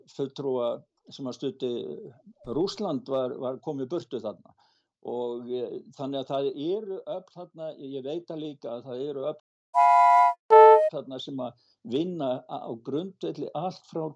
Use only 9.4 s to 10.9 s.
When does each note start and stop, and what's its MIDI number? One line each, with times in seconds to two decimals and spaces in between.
9.75 10.28 77
9.75 10.28 80
9.75 10.28 83
10.51 10.75 69
10.51 10.87 75